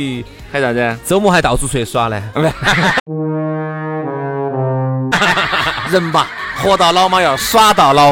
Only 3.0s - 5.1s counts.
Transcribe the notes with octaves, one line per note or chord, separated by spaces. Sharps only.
D#3
C#3
C3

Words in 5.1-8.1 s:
人嘛，活到老嘛要耍到老嘛。